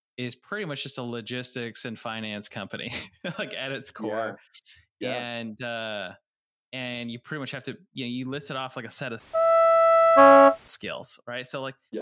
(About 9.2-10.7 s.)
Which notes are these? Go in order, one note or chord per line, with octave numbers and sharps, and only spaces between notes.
E5
C#4 C#5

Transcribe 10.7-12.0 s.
skills, right? So like yeah.